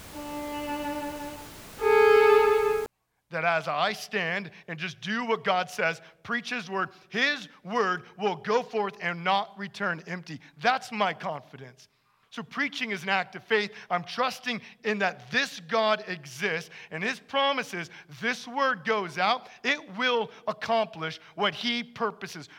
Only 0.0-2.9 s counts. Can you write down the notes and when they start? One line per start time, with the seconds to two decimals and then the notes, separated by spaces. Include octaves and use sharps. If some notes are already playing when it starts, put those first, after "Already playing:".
0.17 D4
1.80 G#4 A4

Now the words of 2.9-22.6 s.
that as I stand and just do what God says, preach His word, His word will go forth and not return empty. That's my confidence. So, preaching is an act of faith. I'm trusting in that this God exists and His promises, this word goes out, it will accomplish what He purposes.